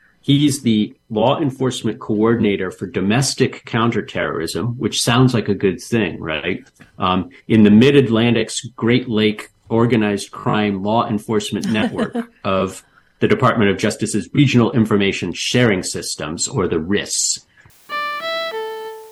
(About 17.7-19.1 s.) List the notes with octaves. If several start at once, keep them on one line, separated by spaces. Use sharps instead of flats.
D5
E5
A4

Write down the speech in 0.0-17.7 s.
He's the law enforcement coordinator for domestic counterterrorism, which sounds like a good thing, right? Um, in the Mid Atlantic's Great Lake Organized Crime Law Enforcement Network of the Department of Justice's Regional Information Sharing Systems, or the RISS.